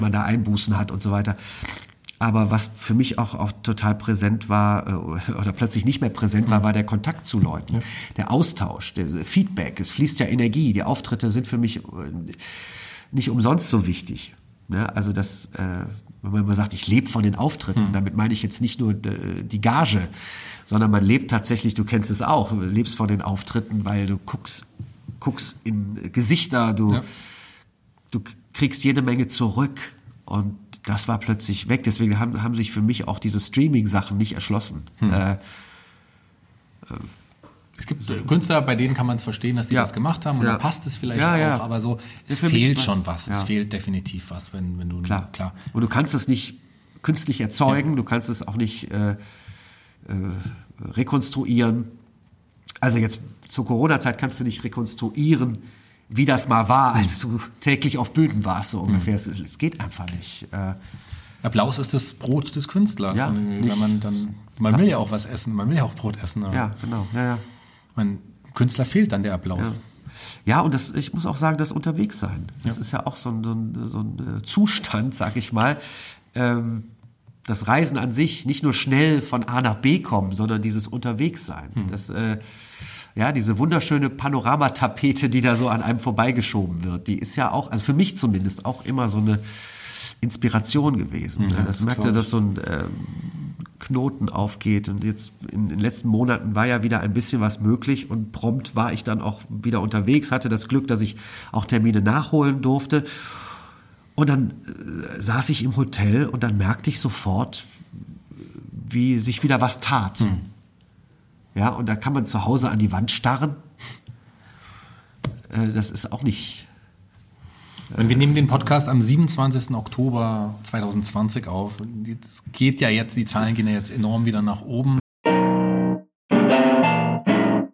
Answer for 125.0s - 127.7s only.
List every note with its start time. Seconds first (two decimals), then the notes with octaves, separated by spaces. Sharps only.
125.26 B1 F#2 A#2 D#4 A#4
126.31 B2 D3 G3 G#3 A#3
126.49 B3 C4 G4 C#5 D5 E5
126.82 A#2 E3 F5 A5
127.27 F#2 A#2 G#3 C#4 D#4 E4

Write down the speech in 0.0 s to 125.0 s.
man da Einbußen hat und so weiter. Aber was für mich auch, auch total präsent war äh, oder plötzlich nicht mehr präsent war, war der Kontakt zu Leuten, der Austausch, der Feedback. Es fließt ja Energie. Die Auftritte sind für mich äh, nicht umsonst so wichtig. Ne? Also das, äh, wenn man immer sagt, ich lebe von den Auftritten, damit meine ich jetzt nicht nur die Gage, sondern man lebt tatsächlich, du kennst es auch, du lebst von den Auftritten, weil du guckst, guckst in Gesichter, du, Ja. du kriegst jede Menge zurück und das war plötzlich weg. Deswegen haben, haben sich für mich auch diese Streaming-Sachen nicht erschlossen. Äh, Es gibt äh, Künstler, bei denen kann man es verstehen, dass die Ja. das gemacht haben und Ja. da passt es vielleicht Ja, auch, aber so, es fehlt was- schon was. Es fehlt definitiv was, wenn, wenn du Klar. klar. Und du kannst es nicht künstlich erzeugen, du kannst es auch nicht äh, äh, rekonstruieren. Also jetzt zur Corona-Zeit kannst du nicht rekonstruieren, wie das mal war, als du täglich auf Bühnen warst, so ungefähr. Es, es geht einfach nicht. Äh, Applaus ist das Brot des Künstlers. Ja, nicht- wenn man dann, man will ja auch was essen, man will ja auch Brot essen. ja, genau. Ja, ja. Man, Künstler fehlt dann der Applaus. Ja, und das, ich muss auch sagen, das Unterwegssein. Das ist ja auch so ein, so ein, so ein äh, Zustand, sag ich mal. Ähm, das Reisen an sich nicht nur schnell von A nach B kommen, sondern dieses Unterwegssein. Hm. Das, äh, ja, diese wunderschöne Panoramatapete, die da so an einem vorbeigeschoben wird, die ist ja auch, also für mich zumindest, auch immer so eine Inspiration gewesen. Ja, Ja, das das merkte, dass so ein ähm, Knoten aufgeht und jetzt in den letzten Monaten war ja wieder ein bisschen was möglich und prompt war ich dann auch wieder unterwegs, hatte das Glück, dass ich auch Termine nachholen durfte und dann äh, saß ich im Hotel und dann merkte ich sofort, wie sich wieder was tat. Ja, und da kann man zu Hause an die Wand starren. Äh, das ist auch nicht. Und wir nehmen den Podcast am 27. Oktober 2020 auf. Es geht ja jetzt, die Zahlen gehen ja jetzt enorm wieder nach oben.